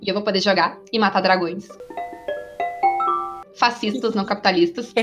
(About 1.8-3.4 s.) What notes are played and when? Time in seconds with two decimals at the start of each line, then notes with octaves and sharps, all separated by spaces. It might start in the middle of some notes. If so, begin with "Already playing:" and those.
Already playing: B4
1.90 E4
1.97 F5
2.13 E4
2.28 D5
2.37 B4
2.60 B4 F5
2.83 F4 G5
3.00 E6
3.07 F4 D6